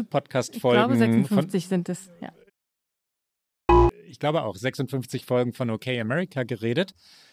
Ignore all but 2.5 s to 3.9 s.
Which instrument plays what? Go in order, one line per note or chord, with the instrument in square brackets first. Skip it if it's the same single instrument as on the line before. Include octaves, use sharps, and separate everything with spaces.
[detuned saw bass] A#1 [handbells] F4 G#5 B5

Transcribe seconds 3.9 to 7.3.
Ich glaube auch, 56 Folgen von OK America geredet.